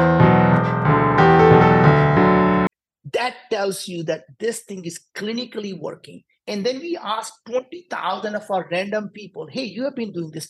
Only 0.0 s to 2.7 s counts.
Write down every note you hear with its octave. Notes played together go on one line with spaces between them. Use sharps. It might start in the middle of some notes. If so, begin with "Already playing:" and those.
Already playing: E2 C5
B2 F#3
E1
D2 D3
E2 G4
A4
B2 F#3
A4
D2
D3 F#3